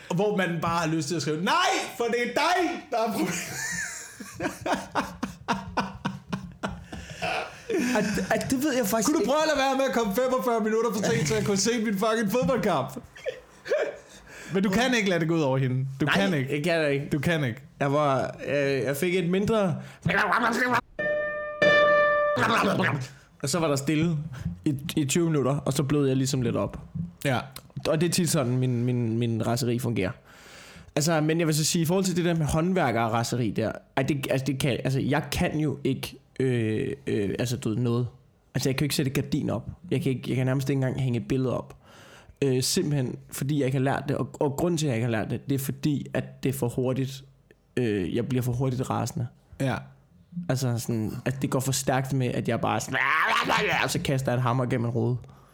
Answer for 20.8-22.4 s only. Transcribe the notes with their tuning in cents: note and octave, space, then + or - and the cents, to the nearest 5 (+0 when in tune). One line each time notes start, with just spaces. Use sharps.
D5 +35
D5 +10